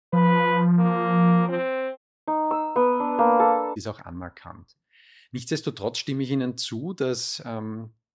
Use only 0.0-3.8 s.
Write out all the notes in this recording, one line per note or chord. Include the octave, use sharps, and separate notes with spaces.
F3 B4
A#3
C4
D#4
E6
B3
D4
A#3
A4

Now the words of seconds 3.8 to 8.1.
ist auch anerkannt. Nichtsdestotrotz stimme ich Ihnen zu, dass ähm,